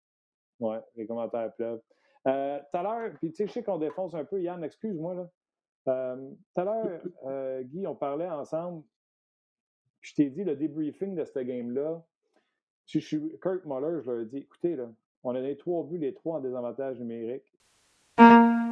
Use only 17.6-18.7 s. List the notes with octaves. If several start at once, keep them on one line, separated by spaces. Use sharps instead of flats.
A#3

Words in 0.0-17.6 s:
Oui, les commentaires pleuvent. Euh, tout à l'heure, puis tu sais, je sais qu'on défonce un peu, Yann, excuse-moi, là. Euh, tout à l'heure, euh, Guy, on parlait ensemble. Je t'ai dit le débriefing de ce game-là. Si je suis Kirk Muller, je leur ai dit écoutez, là, on a les trois buts, les trois en désavantage numérique.